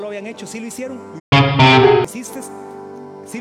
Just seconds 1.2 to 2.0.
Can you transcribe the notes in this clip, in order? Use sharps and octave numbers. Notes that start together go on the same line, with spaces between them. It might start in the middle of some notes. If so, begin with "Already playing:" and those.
C#3
C3
G4 A4
F#4 G#4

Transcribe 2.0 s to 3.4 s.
hiciste, si